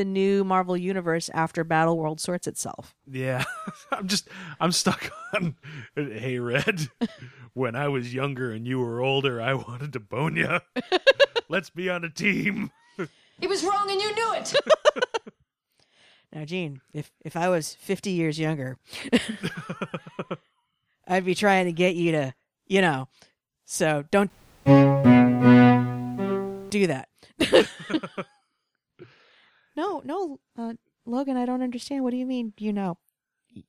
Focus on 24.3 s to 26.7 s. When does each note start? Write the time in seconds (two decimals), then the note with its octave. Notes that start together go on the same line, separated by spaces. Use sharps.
24.67 C#3 C#4
25.04 B2 B3
25.42 B2 B3
26.18 G3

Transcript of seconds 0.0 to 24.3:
new Marvel universe after Battle World sorts itself. Yeah, I'm just I'm stuck on. Hey, Red. When I was younger and you were older, I wanted to bone you. Let's be on a team. He was wrong and you knew it. Now, Jean, if if I was 50 years younger, I'd be trying to get you to, you know, so don't